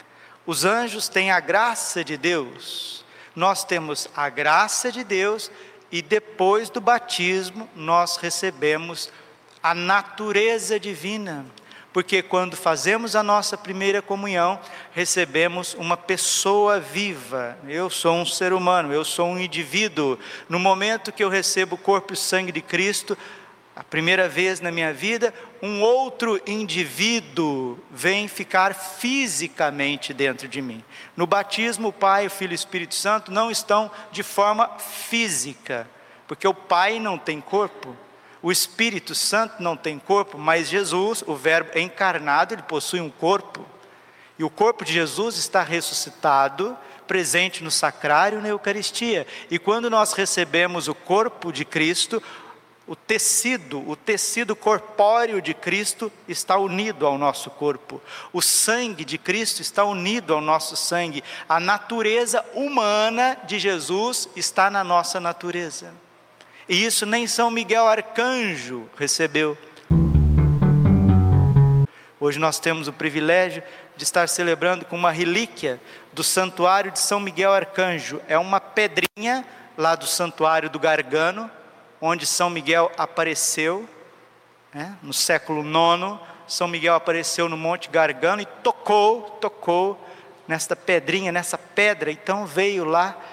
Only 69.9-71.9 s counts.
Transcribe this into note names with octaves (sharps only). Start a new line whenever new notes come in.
D2 E3
D2
D3 E3
D3 F#3
F#2 G3
F#2
C#3
C#3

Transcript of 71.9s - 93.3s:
Hoje nós temos o privilégio de estar celebrando com uma relíquia do santuário de São Miguel Arcanjo. É uma pedrinha lá do santuário do Gargano, onde São Miguel apareceu, né? no século IX. São Miguel apareceu no Monte Gargano e tocou, tocou nesta pedrinha, nessa pedra. Então veio lá